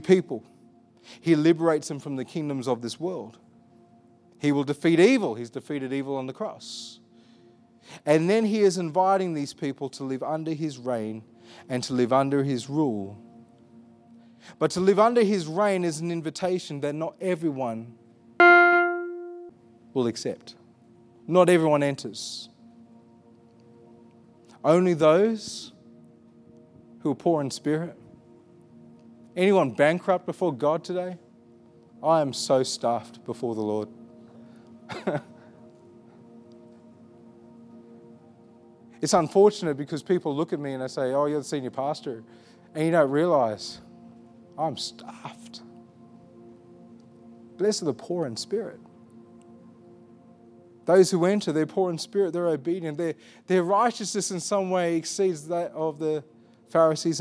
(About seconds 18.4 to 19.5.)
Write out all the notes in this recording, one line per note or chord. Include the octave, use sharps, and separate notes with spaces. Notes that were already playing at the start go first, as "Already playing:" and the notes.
Already playing: F4